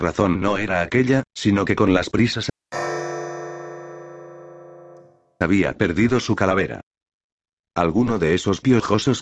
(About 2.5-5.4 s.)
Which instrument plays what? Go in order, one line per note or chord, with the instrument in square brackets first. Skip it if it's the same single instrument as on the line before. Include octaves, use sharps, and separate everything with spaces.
[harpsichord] F2 D3 E3 F3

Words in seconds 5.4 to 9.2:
había perdido su calavera. Alguno de esos piojosos